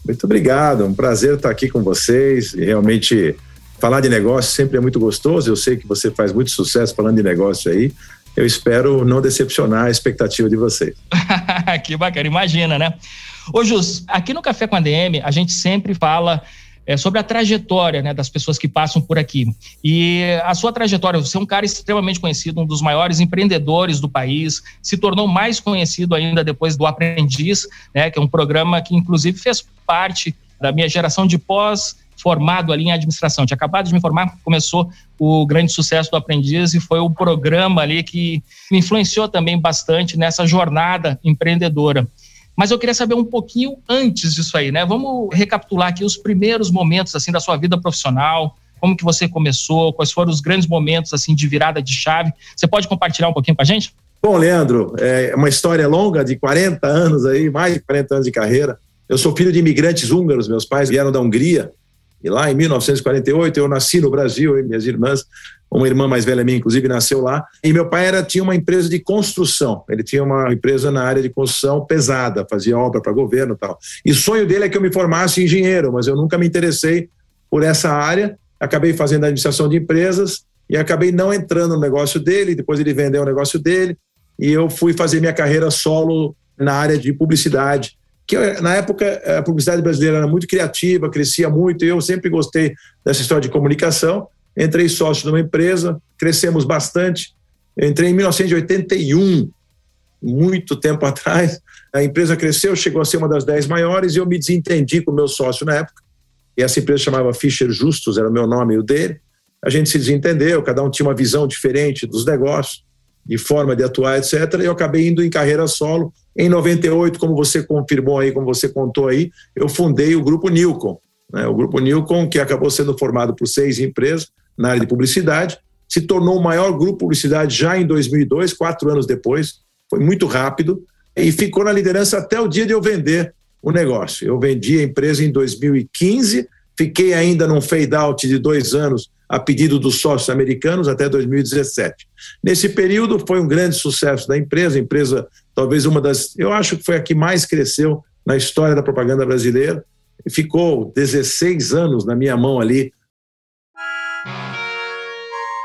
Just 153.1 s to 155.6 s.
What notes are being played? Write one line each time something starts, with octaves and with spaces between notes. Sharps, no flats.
E4 G#5 F6
C2 F#3 C#5 F5
A#4
C#5 A#5 C6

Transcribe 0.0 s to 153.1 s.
Muito obrigado, um prazer estar aqui com vocês. Realmente, falar de negócio sempre é muito gostoso. Eu sei que você faz muito sucesso falando de negócio aí. Eu espero não decepcionar a expectativa de vocês. que bacana, imagina, né? Ô, Jus, aqui no Café com a DM, a gente sempre fala é, sobre a trajetória né, das pessoas que passam por aqui. E a sua trajetória, você é um cara extremamente conhecido, um dos maiores empreendedores do país, se tornou mais conhecido ainda depois do Aprendiz, né, que é um programa que, inclusive, fez parte da minha geração de pós formado ali em administração. Tinha acabado de me formar, começou o grande sucesso do Aprendiz e foi o programa ali que me influenciou também bastante nessa jornada empreendedora. Mas eu queria saber um pouquinho antes disso aí, né? Vamos recapitular aqui os primeiros momentos assim da sua vida profissional, como que você começou, quais foram os grandes momentos assim de virada de chave. Você pode compartilhar um pouquinho com a gente? Bom, Leandro, é uma história longa de 40 anos aí, mais de 40 anos de carreira. Eu sou filho de imigrantes húngaros, meus pais vieram da Hungria. E lá em 1948 eu nasci no Brasil, e minhas irmãs uma irmã mais velha minha, inclusive, nasceu lá. E meu pai era, tinha uma empresa de construção. Ele tinha uma empresa na área de construção pesada, fazia obra para governo e tal. E sonho dele é que eu me formasse engenheiro, mas eu nunca me interessei por essa área. Acabei fazendo administração de empresas e acabei não entrando no negócio dele. Depois ele vendeu o negócio dele e eu fui fazer minha carreira solo na área de publicidade. Que na época a publicidade brasileira era muito criativa, crescia muito, e eu sempre gostei dessa história de comunicação entrei sócio de uma empresa, crescemos bastante. Entrei em 1981, muito tempo atrás. A empresa cresceu, chegou a ser uma das dez maiores e eu me desentendi com o meu sócio na época. E essa empresa chamava Fischer Justus, era o meu nome e o dele. A gente se desentendeu, cada um tinha uma visão diferente dos negócios, de forma de atuar, etc. E eu acabei indo em carreira solo. Em 98, como você confirmou aí, como você contou aí, eu fundei o Grupo Nilcon. Né? O Grupo Nilcon, que acabou sendo formado por seis empresas, na área de publicidade, se tornou o maior grupo de publicidade já em 2002, quatro anos depois, foi muito rápido, e ficou na liderança até o dia de eu vender o negócio. Eu vendi a empresa em 2015, fiquei ainda num fade-out de dois anos a pedido dos sócios americanos até 2017. Nesse período foi um grande sucesso da empresa, empresa talvez uma das, eu acho que foi a que mais cresceu na história da propaganda brasileira, ficou 16 anos na minha mão ali